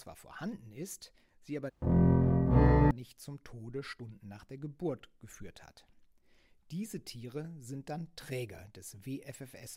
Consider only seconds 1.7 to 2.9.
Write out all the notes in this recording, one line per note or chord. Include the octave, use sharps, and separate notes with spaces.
F1
B1 D3